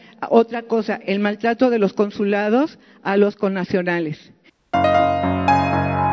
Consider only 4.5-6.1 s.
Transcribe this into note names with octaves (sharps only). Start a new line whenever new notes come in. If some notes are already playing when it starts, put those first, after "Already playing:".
F#1 F5
D#5
F#1 F5
F#2
C#3 G#5
F#1